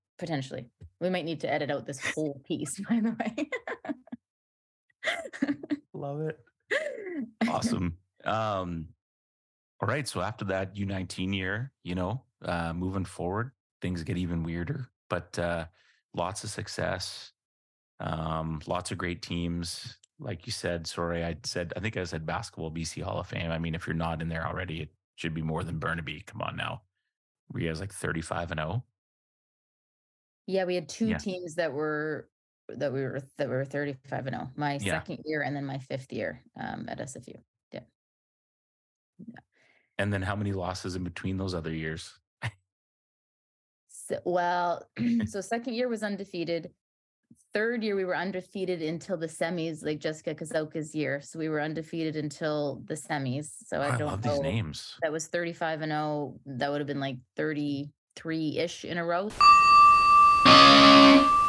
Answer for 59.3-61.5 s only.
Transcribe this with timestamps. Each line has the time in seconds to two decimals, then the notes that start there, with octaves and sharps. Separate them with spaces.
59.41 D6
60.46 C#4 D#5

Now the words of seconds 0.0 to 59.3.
potentially. We might need to edit out this whole piece, by the way. Love it. Awesome. Um, all right. So after that U19 year, you know, uh, moving forward, things get even weirder, but uh, lots of success. Um, lots of great teams. Like you said, sorry, I said, I think I said basketball BC Hall of Fame. I mean, if you're not in there already, it should be more than Burnaby. Come on now. Were you guys like 35 and 0? Yeah, we had two yeah. teams that were that we were that were 35 and 0. My yeah. second year and then my fifth year um, at SFU. Yeah. yeah. And then how many losses in between those other years? so, well, so second year was undefeated third year we were undefeated until the semis, like Jessica Kazoka's year. So we were undefeated until the semis. So I, I don't love know. these names. That was 35 and 0. That would have been like 33 ish in a row.